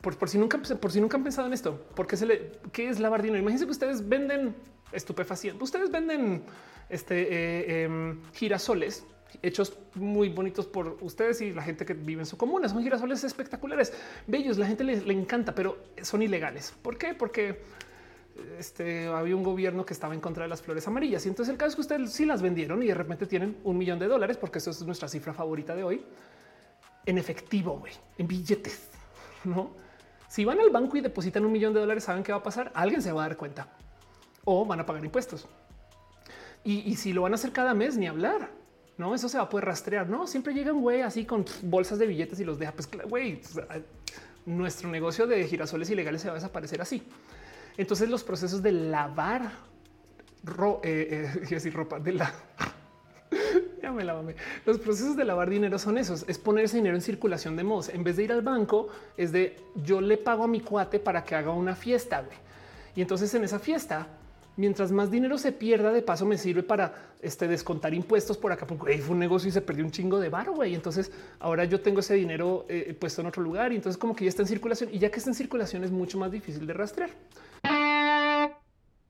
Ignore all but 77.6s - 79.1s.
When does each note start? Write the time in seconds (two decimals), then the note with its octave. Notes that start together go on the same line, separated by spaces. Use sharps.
77.65 C#4
77.70 D4